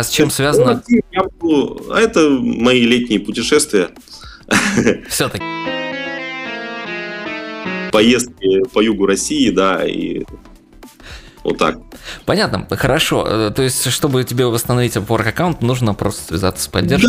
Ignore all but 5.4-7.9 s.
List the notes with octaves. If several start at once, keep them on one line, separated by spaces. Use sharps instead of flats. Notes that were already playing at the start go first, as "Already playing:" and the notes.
Already playing: E3 A3 E4
C4 D#4
C#4
E4
C4
A3 A#3
F3 G#3
A3 D#4
F#3 G#3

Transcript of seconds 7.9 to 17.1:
Поездки по югу России, да, и вот так. Понятно, хорошо. Э, то есть, чтобы тебе восстановить Upwork аккаунт, нужно просто связаться с поддержкой?